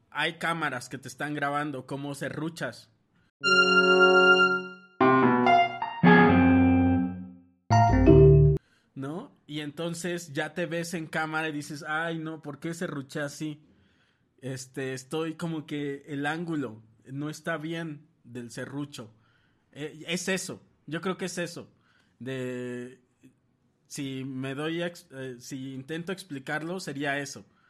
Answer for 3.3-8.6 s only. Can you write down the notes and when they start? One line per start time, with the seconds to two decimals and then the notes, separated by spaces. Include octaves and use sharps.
3.43 C#3 F#3 F6
5.01 C3
5.23 B2
5.46 F5
5.82 A#5
6.03 F3 B3 C#4 G#4 D#5 G#5
6.29 F#2 C4
7.71 A2 F5 A#5
7.89 A1 F#2 C4
8.06 C#2 A2 D3 E4 G4 E5